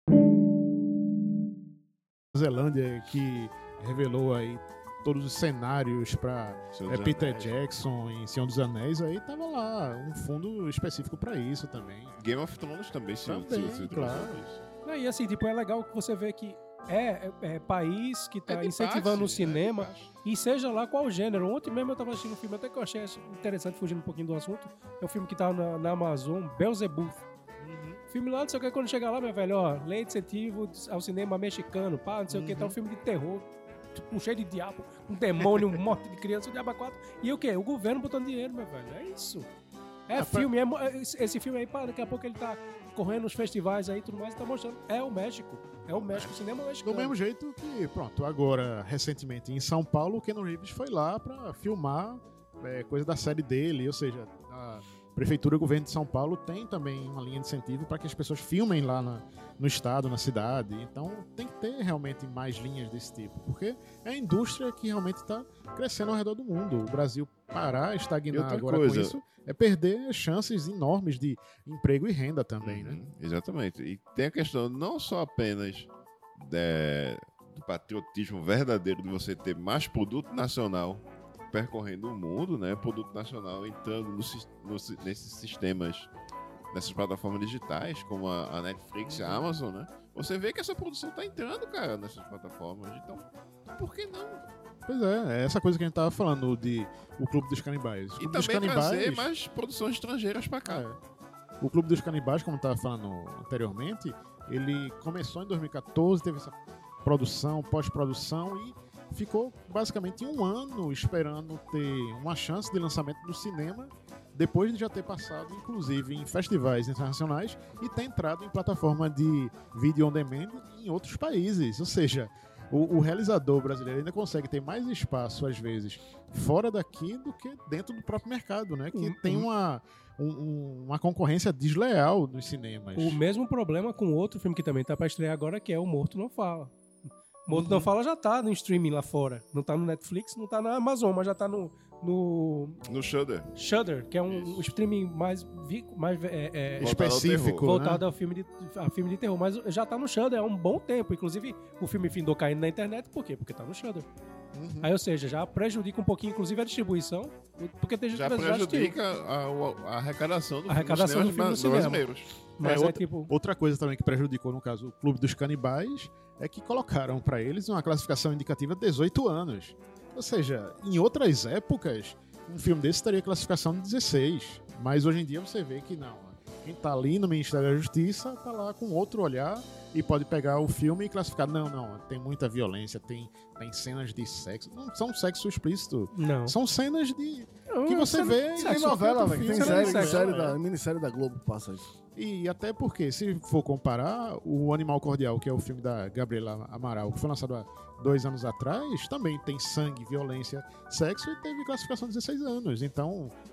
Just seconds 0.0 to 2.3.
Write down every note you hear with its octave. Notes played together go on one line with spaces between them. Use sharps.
D#3 F#3 G#3 D4